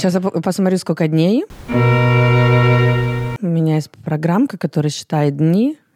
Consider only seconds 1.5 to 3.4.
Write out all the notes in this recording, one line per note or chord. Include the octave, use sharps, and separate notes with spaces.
B2 A#4